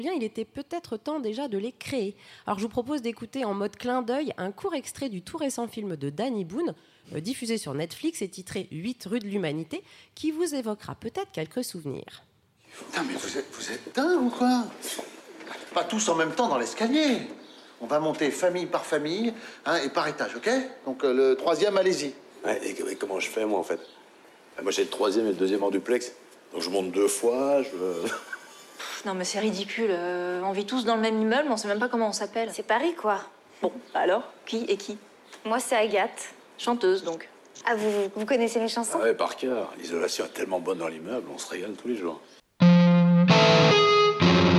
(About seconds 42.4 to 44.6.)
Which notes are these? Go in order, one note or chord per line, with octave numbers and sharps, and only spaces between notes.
F3
D#3 A4 B4 E5 A5
G#4
F#2 F3 F#3